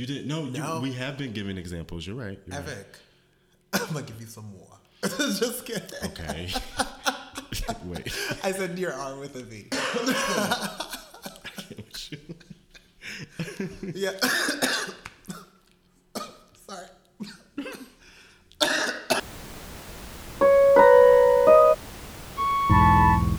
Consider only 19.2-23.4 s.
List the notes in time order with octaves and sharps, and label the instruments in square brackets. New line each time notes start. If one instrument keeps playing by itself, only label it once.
[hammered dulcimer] C#5
B4 A#5
D#5
[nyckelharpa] C#6
[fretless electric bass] B1 E2 G#2 [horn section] A5 B5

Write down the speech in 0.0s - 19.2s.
You did. No, No. You, we have been giving examples. You're right. You're right. I'm gonna give you some more. Just kidding. Okay. Wait. I said your arm with a V. yeah. Sorry.